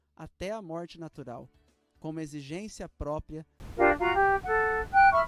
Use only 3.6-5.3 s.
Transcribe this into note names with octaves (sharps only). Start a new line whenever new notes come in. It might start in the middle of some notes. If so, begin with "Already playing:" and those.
D4 F4 G4 A#4
F4 F#4 A#5
G4
A4 F#5
G5 F#6
E5 B5 C#6 F6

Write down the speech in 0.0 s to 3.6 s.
até a morte natural, como exigência própria